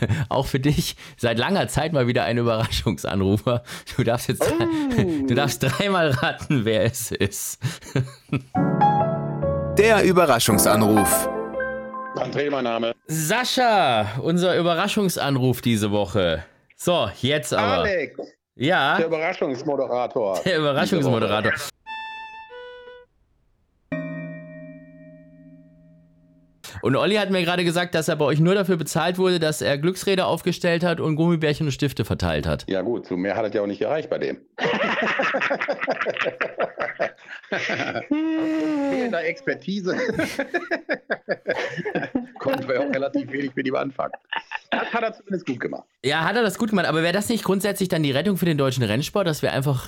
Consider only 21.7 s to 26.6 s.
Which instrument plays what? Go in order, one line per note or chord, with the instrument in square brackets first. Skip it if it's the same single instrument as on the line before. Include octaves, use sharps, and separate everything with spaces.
[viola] A5
B4
[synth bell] E3 C4 C#4 D#5 A#6 D7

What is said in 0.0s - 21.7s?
auch für dich seit langer Zeit mal wieder einen Überraschungsanrufer. Du darfst jetzt, oh. du darfst dreimal raten, wer es ist. Der Überraschungsanruf. André, mein Name. Sascha, unser Überraschungsanruf diese Woche. So, jetzt aber. Alex. Ja. Der Überraschungsmoderator. Der Überraschungsmoderator.